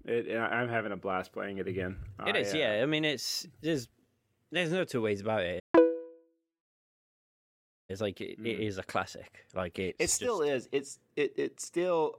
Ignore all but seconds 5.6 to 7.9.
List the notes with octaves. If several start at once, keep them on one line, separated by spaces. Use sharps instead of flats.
E4 B4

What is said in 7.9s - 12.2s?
It's like it, it is a classic. Like it's It still just- is. It's it. It still.